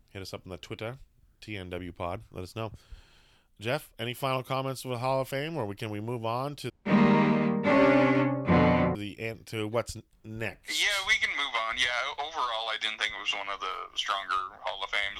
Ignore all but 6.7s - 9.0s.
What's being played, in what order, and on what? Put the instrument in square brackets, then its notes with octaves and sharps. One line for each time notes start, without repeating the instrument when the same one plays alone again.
[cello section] D#3 G3 G#3 A#3
C3 C#4 D4
F2 B2 D3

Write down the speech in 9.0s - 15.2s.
the to what's next? Yeah, we can move on. Yeah, overall, I didn't think it was one of the stronger Hall of Fames.